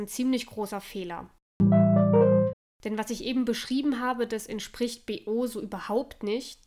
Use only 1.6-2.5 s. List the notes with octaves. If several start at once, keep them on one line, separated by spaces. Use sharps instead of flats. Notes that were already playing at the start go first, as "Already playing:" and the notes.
Already playing: A2 E3 G3
E5
D5
A#4
C5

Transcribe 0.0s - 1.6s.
ein ziemlich großer Fehler.